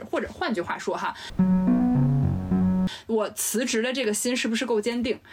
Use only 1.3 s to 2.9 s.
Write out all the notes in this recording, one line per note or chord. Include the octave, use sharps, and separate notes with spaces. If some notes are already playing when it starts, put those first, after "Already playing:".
F#3
B3
C#3
F#2
F#3